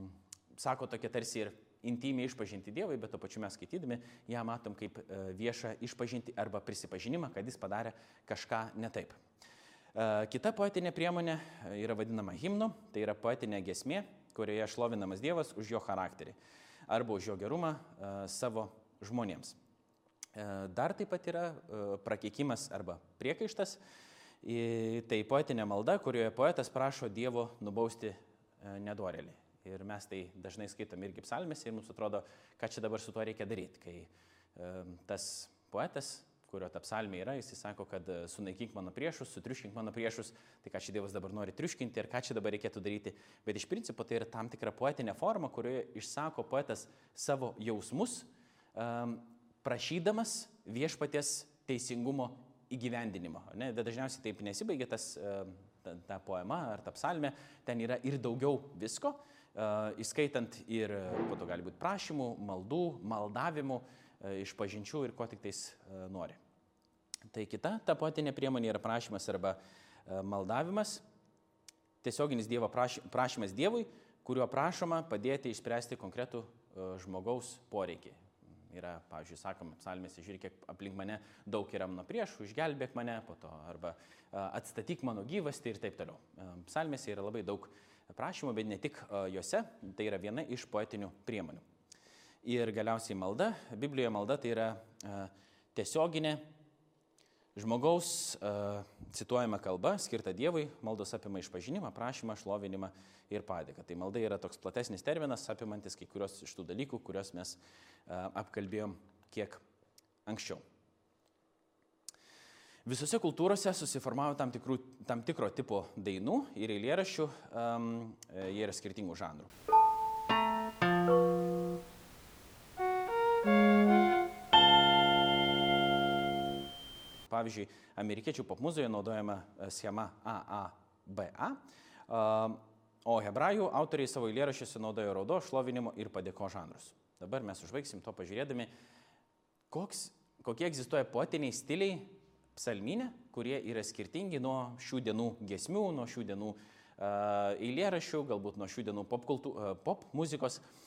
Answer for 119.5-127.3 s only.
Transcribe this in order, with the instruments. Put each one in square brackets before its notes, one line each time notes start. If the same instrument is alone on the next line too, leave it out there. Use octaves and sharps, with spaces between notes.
[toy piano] A4 A5
[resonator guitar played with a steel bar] A3 A#5
F3
[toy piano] B4 C#6
[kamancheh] F#4
A#4
[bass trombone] G#3 [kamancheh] C#5 F5
[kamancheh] F4 F#5
[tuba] C#2 [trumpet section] F5 [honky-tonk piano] A5 [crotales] G7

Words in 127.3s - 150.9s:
Pavyzdžiui, amerikiečių popmuzoje naudojama e, schema AABA, um, o hebrajų autoriai savo eilėraščiuose naudoja raudo, šlovinimo ir padėko žanrus. Dabar mes užbaigsim to pažiūrėdami, koks, kokie egzistuoja poetiniai stiliai psalminė, kurie yra skirtingi nuo šių dienų gesmių, nuo šių dienų uh, eilėraščių, galbūt nuo šių dienų pop, kultų, pop muzikos.